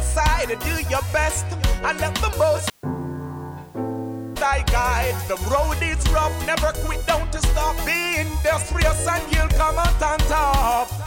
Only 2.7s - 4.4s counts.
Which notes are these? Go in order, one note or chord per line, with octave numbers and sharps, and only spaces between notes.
F1 F2 D3
A2 A3 C4 A4